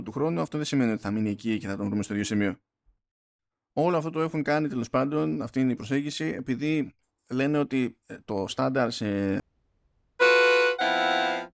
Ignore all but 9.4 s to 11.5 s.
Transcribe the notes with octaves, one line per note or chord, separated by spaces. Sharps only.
F4 F#4 A4 B4
F3 B3 C4 E4 F5 F#5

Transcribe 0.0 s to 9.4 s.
του χρόνου αυτό δεν σημαίνει ότι θα μείνει εκεί και θα τον βρούμε στο ίδιο σημείο. Όλο αυτό το έχουν κάνει τέλος πάντων, αυτή είναι η προσέγγιση, επειδή λένε ότι ε, το στάνταρ σε